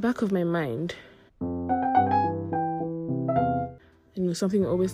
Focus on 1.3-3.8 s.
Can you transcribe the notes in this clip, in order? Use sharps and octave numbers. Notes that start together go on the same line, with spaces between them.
F2
C4 F#5
G5
G2 F#5
G5
G#5
E3
E3 G5
E3
C3
E5
E2 F5